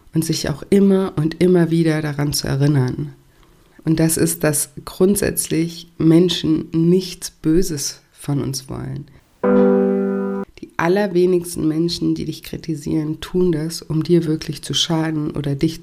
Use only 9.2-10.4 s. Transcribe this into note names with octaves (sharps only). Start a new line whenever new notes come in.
G3 B3